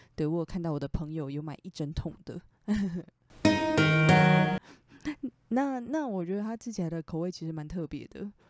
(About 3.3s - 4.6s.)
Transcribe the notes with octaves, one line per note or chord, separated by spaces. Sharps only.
D#4
D#3
F#3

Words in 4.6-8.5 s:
那那我觉得它吃起来的口味其实蛮特别的。